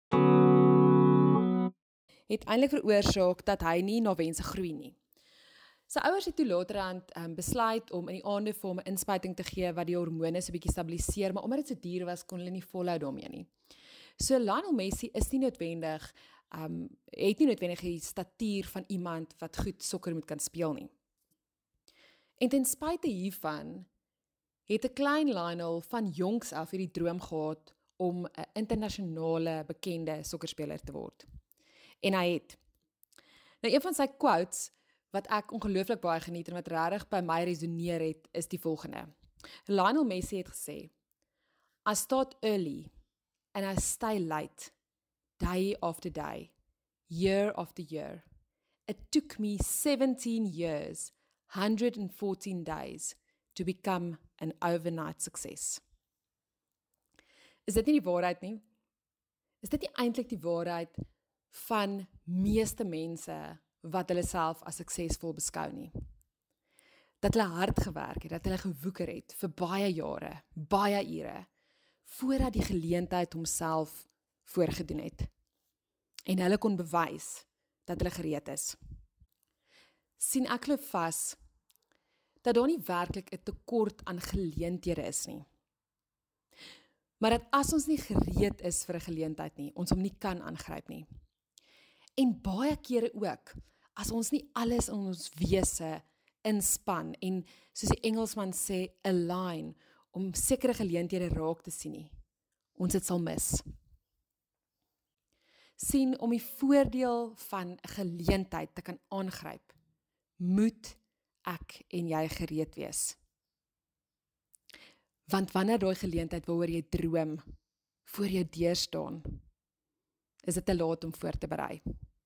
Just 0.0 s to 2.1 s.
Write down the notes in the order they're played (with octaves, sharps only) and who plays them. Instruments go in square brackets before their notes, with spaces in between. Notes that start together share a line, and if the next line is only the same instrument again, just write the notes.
[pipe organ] D3 C#4 F#4 [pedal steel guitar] F#3 B3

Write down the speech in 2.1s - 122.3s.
het eintlik veroorsaak dat hy nie na wense groei nie. Sy ouers het toe laterand um, besluit om in die aande vir hom 'n inspuiting te gee wat die hormone so bietjie stabiliseer, maar omdat dit so duur was, kon hulle nie volhou daarmee nie. So Lionel Messi is nie noodwendig um het nie noodwendig die statuur van iemand wat goed sokker moet kan speel nie. En ten spyte hiervan het 'n klein Lionel van jongs af hierdie droom gehad om 'n internasionale bekende sokkerspeler te word. En hy het. Nou een van sy quotes wat ek ongelooflik baie geniet en wat regtig by my resoneer het, is die volgende. Lionel Messi het gesê: I start early and I stay late day after day, year after year. It took me 17 years, 114 days to become an overnight success. Is dit nie die waarheid nie? Is dit nie eintlik die waarheid van meeste mense wat hulle self as suksesvol beskou nie? Dat hulle hard gewerk het, dat hulle gewoeker het vir baie jare, baie ure voordat die geleentheid homself voorgedoen het. En hulle kon bewys dat hulle gereed is. sien ek glo vas dat daar nie werklik 'n tekort aan geleenthede is nie. Maar dat as ons nie gereed is vir 'n geleentheid nie, ons hom nie kan aangryp nie. En baie kere ook as ons nie alles in ons wese inspann en soos die Engelsman sê align om sekere geleenthede raak te sien nie. Ons dit sal mis. sien om die voordeel van 'n geleentheid te kan aangryp, moet ek en jy gereed wees. Want wanneer daai geleentheid waaroor jy droom voor jou deur staan, is dit te laat om voor te berei.